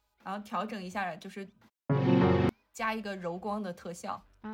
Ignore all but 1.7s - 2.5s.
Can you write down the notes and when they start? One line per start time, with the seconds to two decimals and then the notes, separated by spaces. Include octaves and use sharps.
1.89 A#2 C#3 F#3 C4 F#4
2.05 F3
2.21 F#2